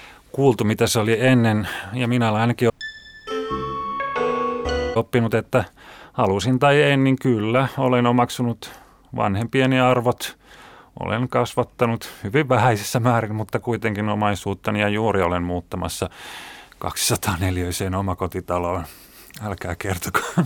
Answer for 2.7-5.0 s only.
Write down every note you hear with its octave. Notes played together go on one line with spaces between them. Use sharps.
A6
C4 A4
C#2 C#6
C#5
E2 D#3 A4 B4 F#5
D2 B3 F4 F#6